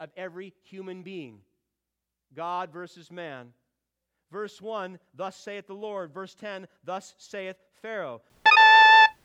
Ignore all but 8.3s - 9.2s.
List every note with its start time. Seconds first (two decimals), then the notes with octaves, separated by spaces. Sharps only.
8.46 A5
8.51 D#6
8.57 A5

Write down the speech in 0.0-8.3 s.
of every human being God versus man. Verse 1, thus saith the Lord. Verse 10, thus saith Pharaoh.